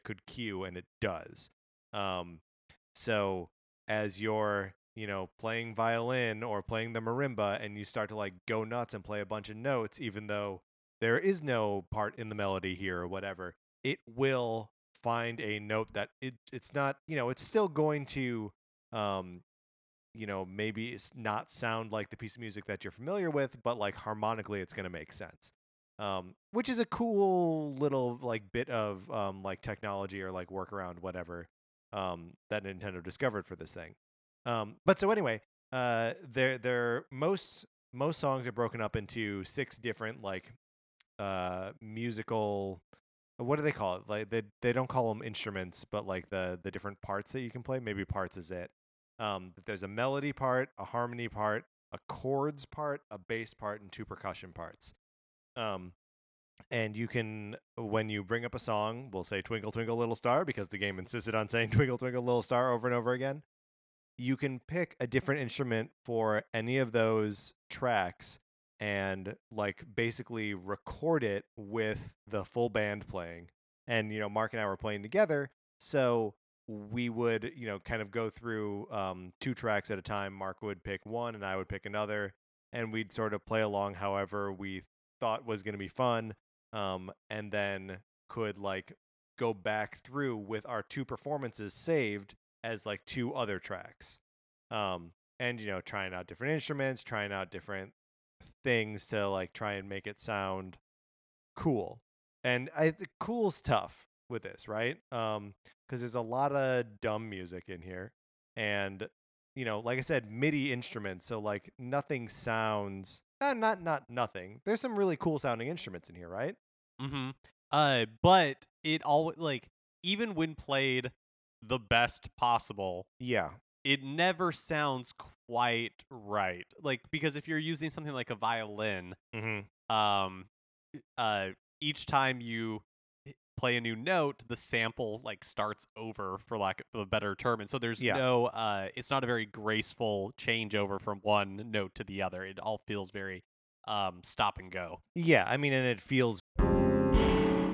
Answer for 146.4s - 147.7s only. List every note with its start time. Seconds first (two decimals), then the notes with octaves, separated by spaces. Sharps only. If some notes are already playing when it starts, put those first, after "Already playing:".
146.59 F2 C#3 G3 G#3 C5
147.14 A2 C3 F#3 A3 C#4 D#4 A4